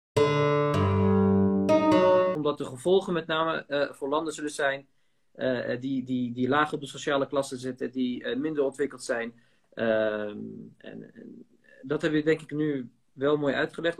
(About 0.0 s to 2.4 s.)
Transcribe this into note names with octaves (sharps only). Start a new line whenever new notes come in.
D3
G2
D#4
F#3